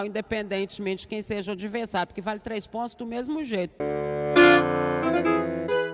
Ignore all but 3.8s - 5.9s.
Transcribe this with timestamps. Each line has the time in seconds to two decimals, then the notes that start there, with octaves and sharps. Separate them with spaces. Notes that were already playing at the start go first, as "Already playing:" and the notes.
Already playing: D2 D3
4.36 F2 D3 D4 F4
5.03 F2 E3 C4 E4
5.13 D4 F4
5.25 E4 G#4
5.69 E3 G#4 B4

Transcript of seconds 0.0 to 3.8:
independentemente de quem seja o adversário, porque vale três pontos do mesmo jeito.